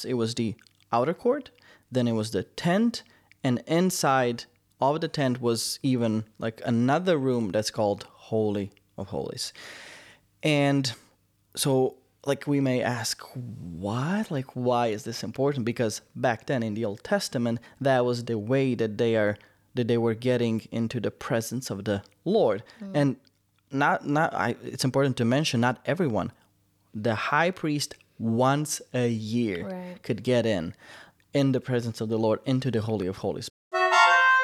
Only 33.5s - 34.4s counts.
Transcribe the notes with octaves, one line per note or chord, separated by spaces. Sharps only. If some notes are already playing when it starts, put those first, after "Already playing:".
F#4 E5
F5 A5 A#5 C6 C#6
C5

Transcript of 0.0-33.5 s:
It was the outer court, then it was the tent, and inside of the tent was even like another room that's called Holy of Holies. And so like we may ask what like why is this important? Because back then in the old testament that was the way that they are that they were getting into the presence of the lord. Mm. And not not I, it's important to mention not everyone. The high priest once a year Right. could get in in the presence of the Lord into the Holy of Holies.